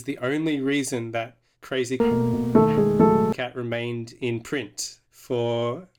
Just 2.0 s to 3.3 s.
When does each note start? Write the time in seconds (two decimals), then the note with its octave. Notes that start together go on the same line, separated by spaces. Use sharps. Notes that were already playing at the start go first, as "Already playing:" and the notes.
Already playing: A3 A#3 A#4
2.11 B2
2.33 B2
2.55 D#3 A3 A4
2.77 G#3 A3 G#4
2.99 F#3 A3 A4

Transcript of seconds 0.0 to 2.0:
the only reason that Krazy